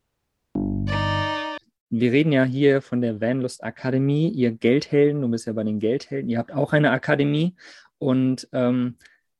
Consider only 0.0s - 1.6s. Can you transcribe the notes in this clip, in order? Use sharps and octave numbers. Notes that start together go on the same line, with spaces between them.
G1
D#4 D5